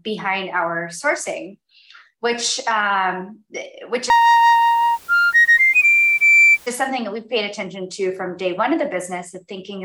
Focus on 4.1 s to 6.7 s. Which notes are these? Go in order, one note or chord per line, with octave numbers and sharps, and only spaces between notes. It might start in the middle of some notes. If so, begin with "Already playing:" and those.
Already playing: A#5
F6
A#6
A#6
C7
D#7
D7
D7